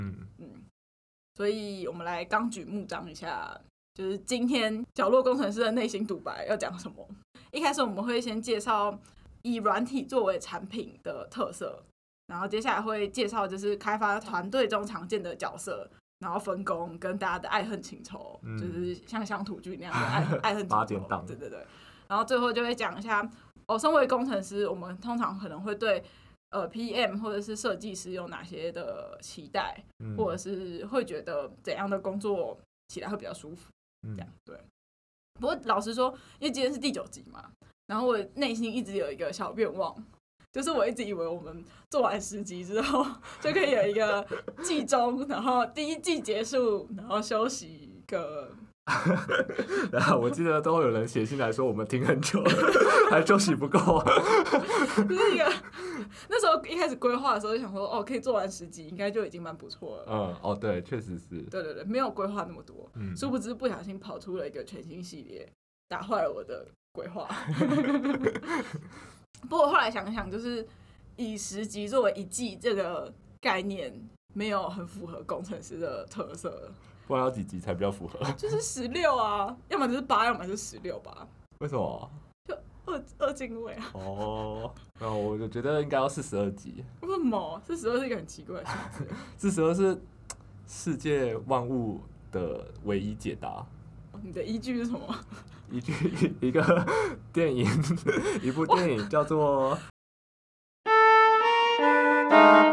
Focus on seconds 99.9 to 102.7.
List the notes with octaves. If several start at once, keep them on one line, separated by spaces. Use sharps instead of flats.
A4
A#4 C#6
D4 B4
G#3 A3 D#4 F5